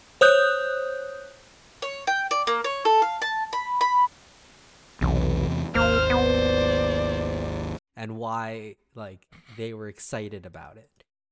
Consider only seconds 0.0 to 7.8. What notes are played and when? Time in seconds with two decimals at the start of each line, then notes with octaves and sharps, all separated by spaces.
0.21 C5 C#5 D#6 F#6 G6
1.82 C#5
2.07 G5
2.31 D5
2.47 A#3
2.64 C#5
2.85 A4
3.02 F5
3.22 A5
3.53 B5
3.81 B5
5.01 B1 E2 C3
5.75 G#1 D#2 A#3 C5 F6
6.10 B3 D5